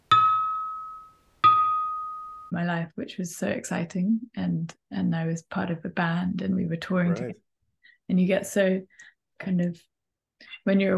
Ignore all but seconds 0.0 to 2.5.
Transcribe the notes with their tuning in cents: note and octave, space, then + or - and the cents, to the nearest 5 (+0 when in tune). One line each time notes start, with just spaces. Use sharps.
D#6 +45
D#6 +10